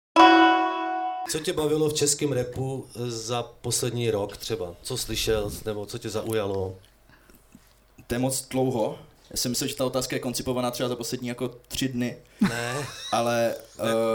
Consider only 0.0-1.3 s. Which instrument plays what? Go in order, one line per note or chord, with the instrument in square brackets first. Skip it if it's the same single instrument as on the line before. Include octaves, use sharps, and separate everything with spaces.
[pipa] E4 F#4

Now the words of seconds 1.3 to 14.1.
Co tě bavilo v českém repu eh, za poslední rok třeba? Co slyšel, nebo co tě zaujalo? To je moc dlouho. Já si myslím, že ta otázka je koncipovaná třeba za poslední jako tři dny. Ne, Ale uh,